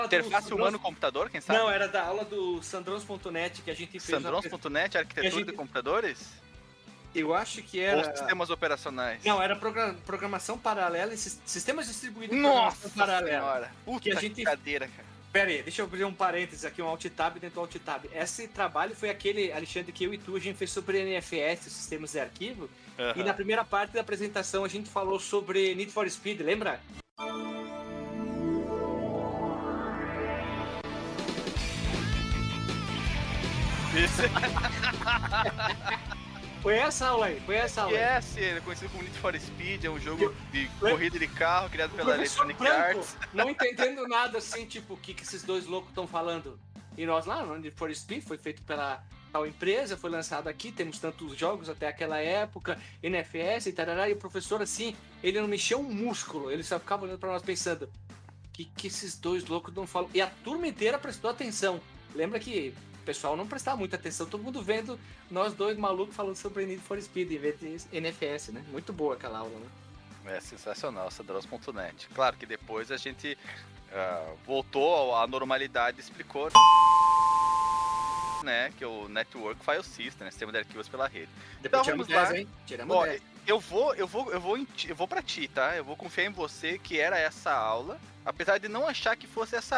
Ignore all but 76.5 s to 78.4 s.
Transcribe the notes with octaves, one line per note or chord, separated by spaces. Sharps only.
A5 C6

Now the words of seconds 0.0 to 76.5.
do Interface Sandrões- humano-computador, quem sabe? Não, era da aula do Sandrons.net que a gente fez. Sandrons.net, arquitetura que gente- de computadores? Eu acho que Ou era. sistemas operacionais? Não, era progra- programação paralela e sis- sistemas distribuídos Nossa paralela. senhora. Puta Que que, a gente- cadeira, cara. Pera aí, deixa eu abrir um parênteses aqui, um alt tab dentro do alt tab. Esse trabalho foi aquele, Alexandre, que eu e tu a gente fez sobre NFS, os sistemas de arquivo. E na primeira parte da apresentação a gente falou sobre Need for Speed, lembra? Foi essa aula aí, foi essa aula aí. Yes, ele é conhecido como Need for Speed, é um jogo de corrida de carro criado O pela Electronic Branco, Arts. não entendendo nada assim, tipo, o que, que esses dois loucos estão falando. E nós lá, no Need for Speed, foi feito pela tal empresa, foi lançado aqui, temos tantos jogos até aquela época, NFS e tarará, e o professor assim, ele não mexeu um músculo, ele só ficava olhando pra nós pensando, o que, que esses dois loucos não falam? E a turma inteira prestou atenção. Lembra que pessoal não prestava muita atenção, todo mundo vendo nós dois malucos falando sobre Need for Speed em vez de NFS, né? Muito boa aquela aula, né? É sensacional, Sadros.net. Claro que depois a gente ah, voltou à normalidade e explicou,